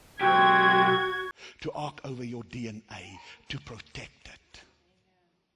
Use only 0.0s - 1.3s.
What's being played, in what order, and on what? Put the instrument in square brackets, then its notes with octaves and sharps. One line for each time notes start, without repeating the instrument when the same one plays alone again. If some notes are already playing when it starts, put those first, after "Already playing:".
[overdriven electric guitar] B1 G4 [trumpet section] C4 [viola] F#4 [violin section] G#6